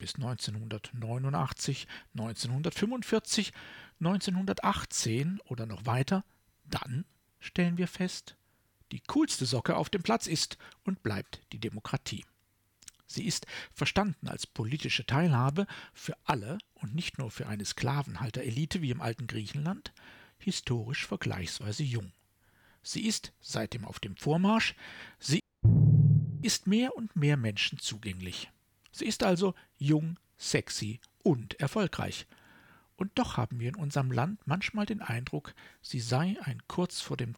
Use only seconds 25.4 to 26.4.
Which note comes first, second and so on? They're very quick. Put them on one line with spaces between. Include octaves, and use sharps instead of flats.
A2 E3 A#3 D3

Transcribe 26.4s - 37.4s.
ist mehr und mehr Menschen zugänglich. Sie ist also jung, sexy und erfolgreich. Und doch haben wir in unserem Land manchmal den Eindruck, sie sei ein kurz vor dem